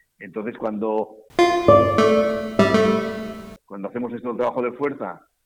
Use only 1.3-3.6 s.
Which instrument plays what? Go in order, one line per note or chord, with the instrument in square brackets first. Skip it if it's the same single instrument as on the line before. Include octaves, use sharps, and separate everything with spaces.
[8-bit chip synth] F4
[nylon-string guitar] D5
[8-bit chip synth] A3
[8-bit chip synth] G3 [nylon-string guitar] E5
[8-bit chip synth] A3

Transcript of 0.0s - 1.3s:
Entonces, cuando,